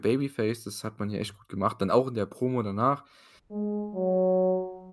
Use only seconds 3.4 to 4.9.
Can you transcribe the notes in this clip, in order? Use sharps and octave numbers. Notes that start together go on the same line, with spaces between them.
G#3
F#3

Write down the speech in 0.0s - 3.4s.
Babyface. Das hat man hier echt gut gemacht. Dann auch in der Promo danach.